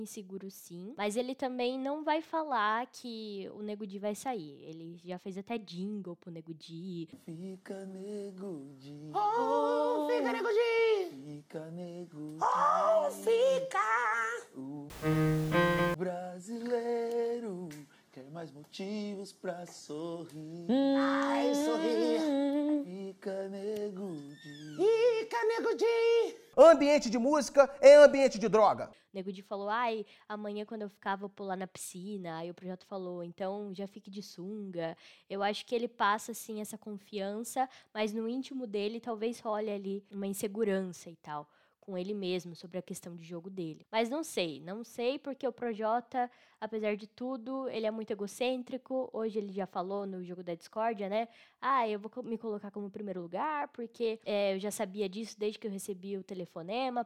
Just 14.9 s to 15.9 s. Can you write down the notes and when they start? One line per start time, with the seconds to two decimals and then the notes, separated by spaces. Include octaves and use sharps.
15.03 D#3
15.52 F3